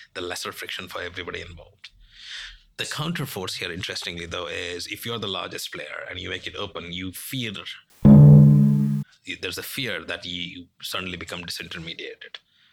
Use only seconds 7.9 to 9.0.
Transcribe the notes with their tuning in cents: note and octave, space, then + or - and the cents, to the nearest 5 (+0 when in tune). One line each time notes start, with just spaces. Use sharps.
D3 -15 G#3 +10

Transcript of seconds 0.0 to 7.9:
the lesser friction for everybody involved. The counterforce here, interestingly, though, is if you're the largest player and you make it open, you fear